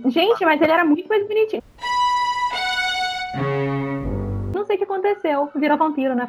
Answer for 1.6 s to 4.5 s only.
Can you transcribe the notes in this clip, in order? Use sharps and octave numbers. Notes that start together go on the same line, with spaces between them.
B5
F#5
C#3
G1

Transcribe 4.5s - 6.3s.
Não sei o que aconteceu. Virou vampiro, né?